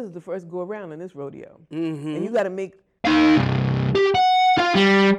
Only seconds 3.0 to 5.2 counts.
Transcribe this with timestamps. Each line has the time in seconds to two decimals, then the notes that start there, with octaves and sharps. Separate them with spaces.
3.05 D#4 F5
3.36 C2 G2
3.95 G4
4.15 F#5
4.57 F4 F5
4.75 G3